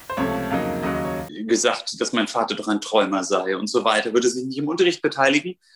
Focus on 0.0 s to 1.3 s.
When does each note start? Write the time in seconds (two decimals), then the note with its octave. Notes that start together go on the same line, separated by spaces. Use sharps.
0.10 C5
0.17 C#2 C3 F3 A3 C#5
0.50 F2 C#3 F#3 A#3 D#4 F5
0.83 D#2 C#3 F#3 D#5
0.94 D#5
1.05 C#5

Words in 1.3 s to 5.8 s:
gesagt, dass mein Vater doch ein Träumer sei und so weiter, würde sich nicht im Unterricht beteiligen.